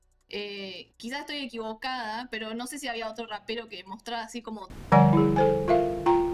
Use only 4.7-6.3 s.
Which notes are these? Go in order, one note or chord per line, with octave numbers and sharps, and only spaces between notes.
D3 F3 G3 D5 F#5 G#5
E4 G#4
A4 C5 G#5
F4 A#4 E5 F5
F4 G5 A#5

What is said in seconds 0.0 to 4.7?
Eh, quizás estoy equivocada, pero no sé si había otro rapero que mostrara así como